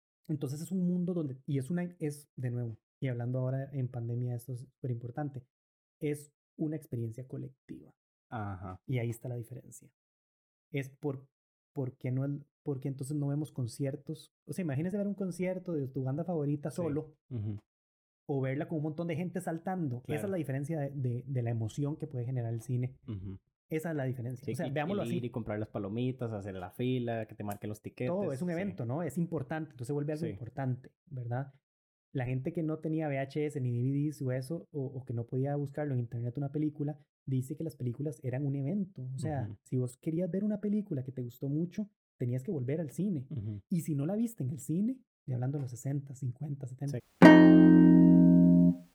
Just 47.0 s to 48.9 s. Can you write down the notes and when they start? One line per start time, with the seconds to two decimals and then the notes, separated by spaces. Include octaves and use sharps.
47.22 F2 D#4